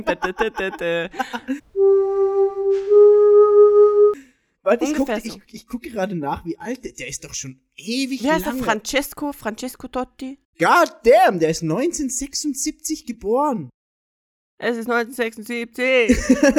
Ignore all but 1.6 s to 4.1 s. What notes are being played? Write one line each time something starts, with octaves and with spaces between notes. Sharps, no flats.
G4
G#4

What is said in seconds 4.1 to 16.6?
Warte, ich gucke so. guck gerade nach, wie alt der, der ist doch schon ewig Wie heißt er? lange. Francesco? Francesco Totti? God damn, der ist 1976 geboren. Es ist 1976.